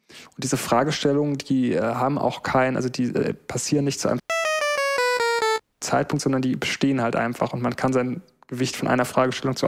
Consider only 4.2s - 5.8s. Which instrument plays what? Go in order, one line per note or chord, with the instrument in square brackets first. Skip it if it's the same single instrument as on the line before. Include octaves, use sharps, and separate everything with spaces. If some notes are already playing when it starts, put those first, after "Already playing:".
[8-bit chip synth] E5
D#5
D5
C#5
B4
A#4
A4